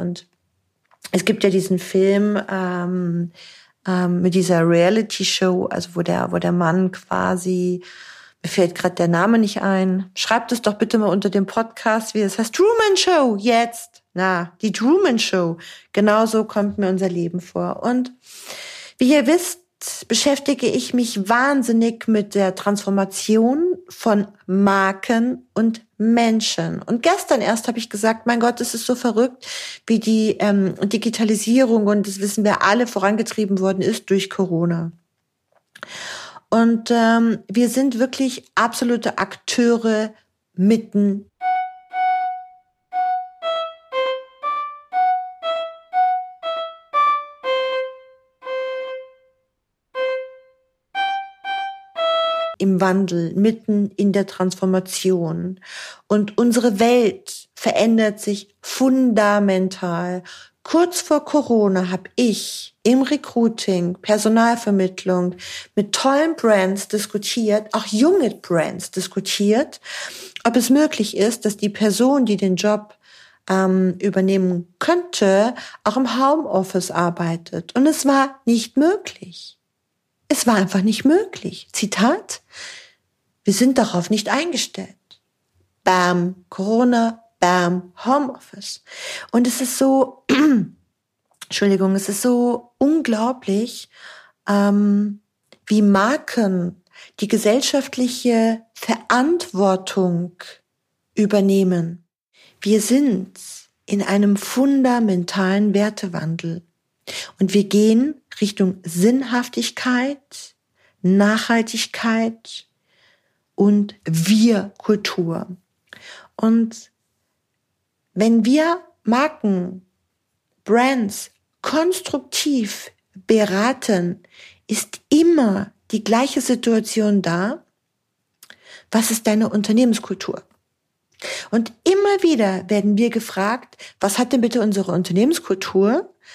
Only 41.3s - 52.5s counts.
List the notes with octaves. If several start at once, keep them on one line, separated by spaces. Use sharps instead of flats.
F#5
F#5
F#5
E5
C5
D5
F#5
E5
F#5
E5
D5
C5
C5
C5
G5
G5
E5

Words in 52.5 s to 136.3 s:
im Wandel, mitten in der Transformation. Und unsere Welt verändert sich fundamental. Kurz vor Corona habe ich im Recruiting, Personalvermittlung mit tollen Brands diskutiert, auch junge Brands diskutiert, ob es möglich ist, dass die Person, die den Job ähm, übernehmen könnte, auch im Homeoffice arbeitet. Und es war nicht möglich. Es war einfach nicht möglich. Zitat, wir sind darauf nicht eingestellt. Bam, Corona, bam, Homeoffice. Und es ist so, Entschuldigung, es ist so unglaublich, ähm, wie Marken die gesellschaftliche Verantwortung übernehmen. Wir sind in einem fundamentalen Wertewandel und wir gehen Richtung Sinnhaftigkeit, Nachhaltigkeit und Wir-Kultur. Und wenn wir Marken, Brands konstruktiv beraten, ist immer die gleiche Situation da. Was ist deine Unternehmenskultur? Und immer wieder werden wir gefragt, was hat denn bitte unsere Unternehmenskultur?